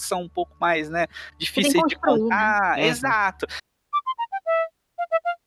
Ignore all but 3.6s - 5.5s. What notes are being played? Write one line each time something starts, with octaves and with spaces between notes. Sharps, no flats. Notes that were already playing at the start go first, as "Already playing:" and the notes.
D6
C6
A#5
G5
E5
F5
E5
F5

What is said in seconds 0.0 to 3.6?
que são um pouco mais, né, difíceis de construir, né? contar. Uhum. Exato.